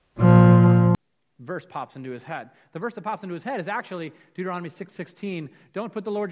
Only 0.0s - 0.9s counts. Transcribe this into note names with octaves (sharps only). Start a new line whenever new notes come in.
A#2 F3